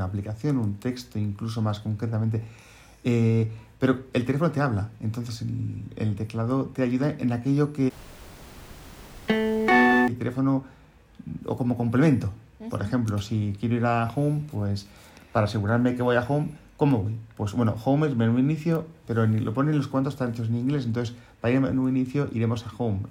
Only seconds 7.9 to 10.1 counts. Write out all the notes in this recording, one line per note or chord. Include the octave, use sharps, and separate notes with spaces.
A3
B3 F#4 A5